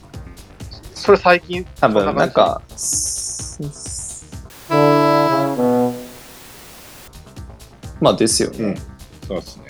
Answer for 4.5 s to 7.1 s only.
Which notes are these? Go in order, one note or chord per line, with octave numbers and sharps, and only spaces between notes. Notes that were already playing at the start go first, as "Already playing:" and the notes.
D3 E4
C#3
B2